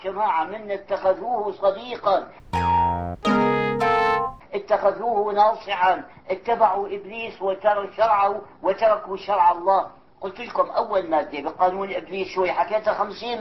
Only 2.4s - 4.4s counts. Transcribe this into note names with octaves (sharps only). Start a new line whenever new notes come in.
F2 A#4 G#5 A#5
C#3 G#3 B3 G#4 A#4 D#5
C4 F4 A4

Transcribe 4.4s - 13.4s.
اتخذوه ناصحا اتبعوا إبليس وتركوا شرعه وتركوا شرع الله. قلت لكم أول مادة بقانون إبليس شوي حكيتها خمسين